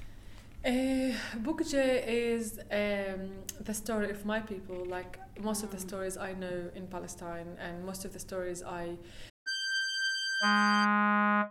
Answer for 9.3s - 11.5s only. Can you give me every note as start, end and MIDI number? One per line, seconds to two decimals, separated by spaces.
9.47 10.84 91
10.42 11.41 56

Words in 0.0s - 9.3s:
Uh, Bukje is um, the story of my people. Like most of the stories I know in Palestine, and most of the stories I